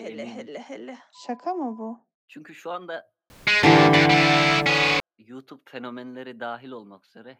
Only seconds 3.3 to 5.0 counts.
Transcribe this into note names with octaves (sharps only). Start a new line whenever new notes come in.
G#3
G2 A#2 D3 E3 G4
G2 D5 F#5 D6
G3 E4
B3 C#4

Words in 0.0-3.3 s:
hele eminim. hele hele. Şaka mı bu? Çünkü şu anda